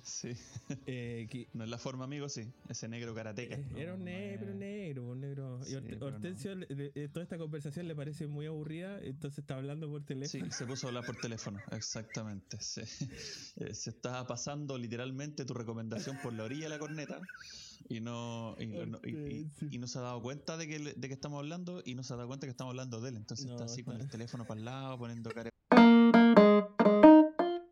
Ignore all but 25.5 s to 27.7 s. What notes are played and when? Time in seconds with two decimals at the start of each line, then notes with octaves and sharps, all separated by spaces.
25.72 B3
25.77 A#3
26.14 A#3
26.37 G#3
26.79 A#3
26.85 G#3
27.03 D#4
27.39 F4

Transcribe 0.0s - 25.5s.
Sí. eh, que No es la forma, amigo, sí. Ese negro karateca. eh, ¿no? era un No negro, negro, un negro. Y Sí, no. Hortensio, le- le- eh, toda esta conversación le parece muy aburrida, entonces está hablando por teléfono. Sí, se puso a hablar por teléfono, exactamente. sí. Se estaba pasando literalmente tu recomendación por la orilla de la corneta y no, y, no- y- y- Sí. y no se ha dado cuenta de que, de que estamos hablando y no se ha dado cuenta que estamos hablando de él. Entonces No, está así con el teléfono para el lado, poniendo cara